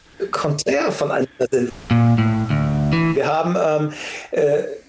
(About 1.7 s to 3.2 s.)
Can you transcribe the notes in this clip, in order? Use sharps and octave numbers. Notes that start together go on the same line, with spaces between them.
A#2
A2
D2
E3